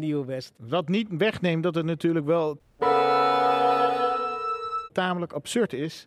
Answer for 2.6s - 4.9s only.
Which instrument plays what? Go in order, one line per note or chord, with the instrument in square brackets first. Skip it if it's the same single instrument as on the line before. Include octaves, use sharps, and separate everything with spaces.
[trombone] C#3 [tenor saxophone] B3 [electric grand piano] A4 A#4 B5 [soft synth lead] E6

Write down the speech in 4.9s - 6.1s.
tamelijk absurd is